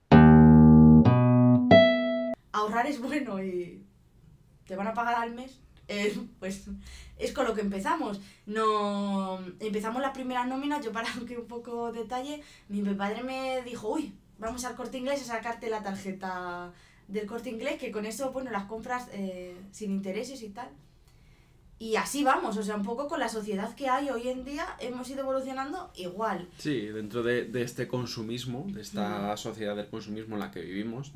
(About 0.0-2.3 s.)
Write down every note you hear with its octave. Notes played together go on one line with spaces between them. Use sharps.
D#2
B2
E5